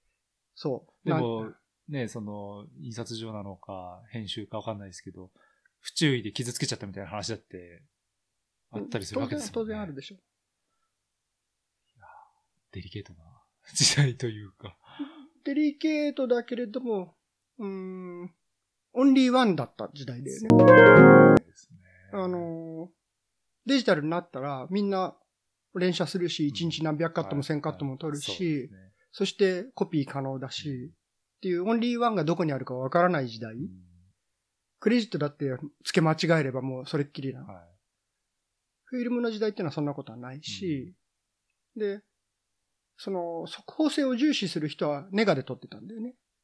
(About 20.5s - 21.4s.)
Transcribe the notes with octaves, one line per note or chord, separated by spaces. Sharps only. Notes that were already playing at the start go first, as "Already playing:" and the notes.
Already playing: A#2 F#3 A#3 D#4
C#5
C5
A#4
G#4
D#3 G#3 C4 F#4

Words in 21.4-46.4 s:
そうですね。あの、デジタルになったらみんな 連写するし、1日何百カットも1000カットも撮るし、そしてコピー可能だし、っていうオンリーワンがどこにあるかわからない時代。クレジットだって付け間違えればもうそれっきりな。フィルムの時代っていうのはそんなことはないし、で、その速報性を重視する人はネガで撮ってたんだよね。